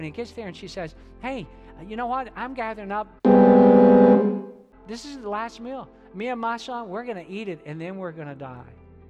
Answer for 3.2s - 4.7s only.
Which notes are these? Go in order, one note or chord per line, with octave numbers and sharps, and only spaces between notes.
G3 G#3 B3 C4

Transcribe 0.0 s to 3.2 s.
And he gets there and she says, Hey, you know what? I'm gathering up.